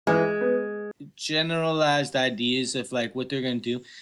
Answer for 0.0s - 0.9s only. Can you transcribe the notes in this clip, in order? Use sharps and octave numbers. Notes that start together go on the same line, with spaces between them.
E3 G#3
B3